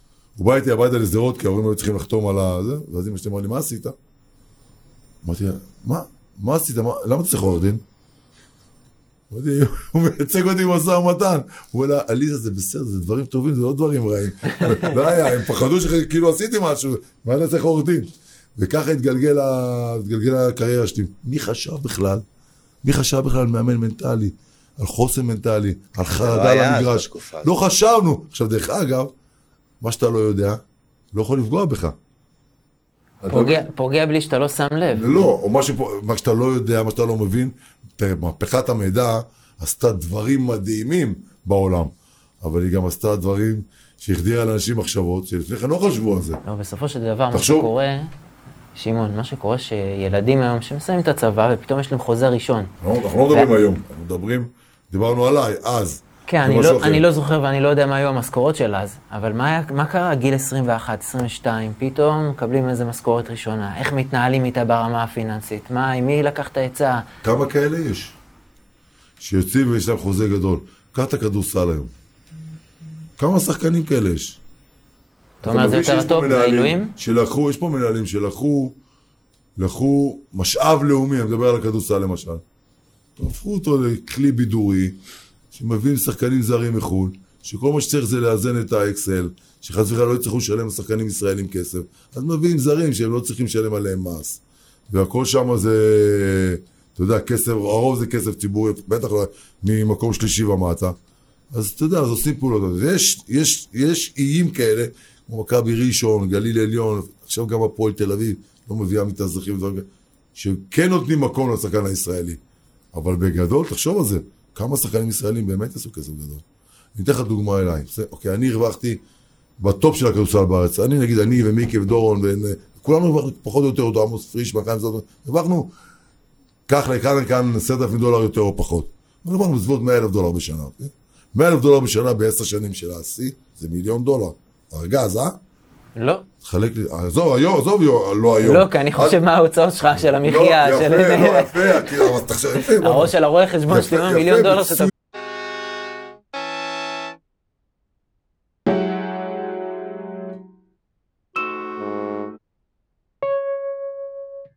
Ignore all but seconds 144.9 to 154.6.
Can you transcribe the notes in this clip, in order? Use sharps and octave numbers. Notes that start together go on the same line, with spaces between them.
C3 G#3 F#4
E3 C#4 E5 A5
F#3 G#3 E4 F#4 G4 F#5
A3 D#4 F#4 C5 E6 E7
G#2
C#5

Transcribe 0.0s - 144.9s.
הוא בא איתי הביתה לשדרות, כי ההורים היו צריכים לחתום על הזה, ואז אמא שלי אמרה לי, מה עשית? אמרתי לה, מה? מה עשית? מה? למה אתה צריך עורך דין? אמרתי, הוא מייצג אותי במשא ומתן. הוא אומר לה, עליזה, זה בסדר, זה דברים טובים, זה לא דברים רעים. לא היה, הם פחדו שכאילו עשיתי משהו, מה אתה צריך עורך דין? וככה התגלגל הקריירה שלי. מי חשב בכלל? מי חשב בכלל על מאמן מנטלי? על חוסן מנטלי? על חרדה למגרש? לא חשבנו. עכשיו, דרך אגב, מה שאתה לא יודע, לא יכול לפגוע בך. פוגע, פוגע בלי שאתה לא שם לב. לא, או מה, שפה, מה שאתה לא יודע, מה שאתה לא מבין, תראה, מהפכת המידע עשתה דברים מדהימים בעולם, אבל היא גם עשתה דברים שהחדירה לאנשים מחשבות שלפני כן לא חשבו על זה. לא, בסופו של דבר, מה תחשוב. שקורה, שמעון, מה שקורה שילדים היום שמסיימים את הצבא ופתאום יש להם חוזה ראשון. אנחנו אנחנו לא מדברים היום, אנחנו מדברים, דיברנו עליי, אז. כן, אני לא, אחר. אני לא זוכר ואני לא יודע מה היו המשכורות של אז, אבל מה, מה קרה? גיל 21, 22, פתאום מקבלים איזה משכורת ראשונה. איך מתנהלים איתה ברמה הפיננסית? מה, עם מי לקח את העצה? כמה כאלה יש? שיוצאים ויש להם חוזה גדול. קח את הכדורסל היום. כמה שחקנים כאלה יש? אתה אומר, זה יותר טוב מהעילויים? שלקחו, יש פה מנהלים שלקחו, לקחו משאב לאומי, אני מדבר על הכדורסל למשל. הפכו אותו לכלי בידורי, שמביאים שחקנים זרים מחו"ל, שכל מה שצריך זה לאזן את האקסל, שחס וחלילה לא יצטרכו לשלם לשחקנים ישראלים כסף. אז מביאים זרים שהם לא צריכים לשלם עליהם מס. והכל שם זה, אתה יודע, כסף, הרוב זה כסף ציבורי, בטח לא ממקום שלישי ומטה. אז אתה יודע, אז עושים פעולות. אז יש, יש, יש איים כאלה, כמו מכבי ראשון, גליל עליון, עכשיו גם הפועל תל אביב, לא מביאה מתאזרחים ודברים כאלה, שכן נותנים מקום לשחקן הישראלי. אבל בגדול, תחשוב על זה, כמה שחקנים ישראלים באמת עשו כסף גדול. אני אתן לך דוגמה אליי. בסדר? אוקיי, אני הרווחתי בטופ של הכדורסל בארץ. אני נגיד, אני ומיקי ודורון, וכולנו הרווחנו פחות או יותר אותו, עמוס פריש, חיים זאת, הרווחנו, קח לכאן לכאן עשרת אלפים דולר יותר או פחות. אבל הרווחנו בסביבות 100 אלף דולר בשנה. אוקיי? 100 אלף דולר בשנה בעשר שנים של השיא, זה מיליון דולר. ארגז, אה? לא. תחלק לי, עזוב, היום, עזוב, לא היום. לא, כי אני חושב מה ההוצאות שלך, של המחיה, לא, של... יפה, לא, יפה, כאילו, תחשוב, יפה. בוא. הראש של הרואה חשבון שלי, מיליון דולר שאתה.